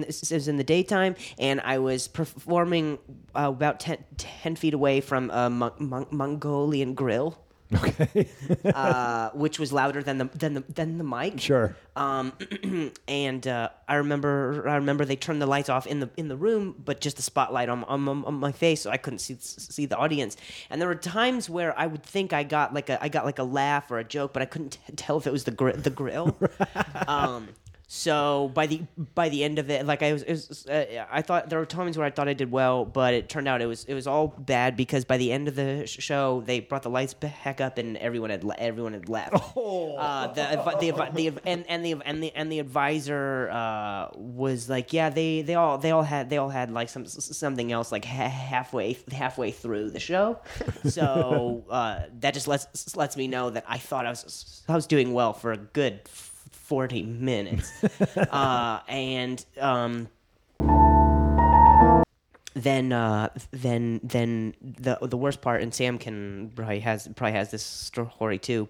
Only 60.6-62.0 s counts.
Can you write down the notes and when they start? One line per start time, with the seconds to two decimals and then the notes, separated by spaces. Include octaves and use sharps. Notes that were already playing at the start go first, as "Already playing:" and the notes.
Already playing: D2 C3 E3
60.69 A5
61.38 A#5
61.53 A5
61.66 A5
61.80 E3 A#3 A5